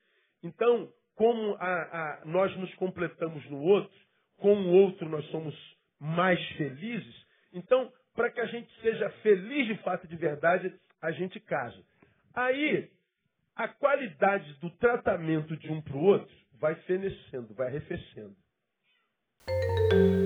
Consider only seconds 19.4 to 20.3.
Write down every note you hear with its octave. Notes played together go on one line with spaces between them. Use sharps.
F#2 C5
A#4
F#2
A4
F#3 G4